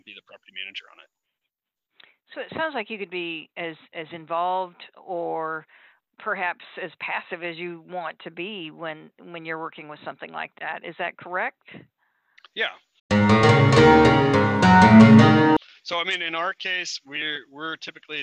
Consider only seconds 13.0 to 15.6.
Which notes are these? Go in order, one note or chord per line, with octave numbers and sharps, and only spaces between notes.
G#2
A2
D#3
C#3
C#3
D#2 D#3
C#3
G#2
F#2 F#3
A2 A3
C#3 C#4
D#3 D#4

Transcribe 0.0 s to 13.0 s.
be the property manager on it. So it sounds like you could be as as involved or perhaps as passive as you want to be when when you're working with something like that. Is that correct? Yeah.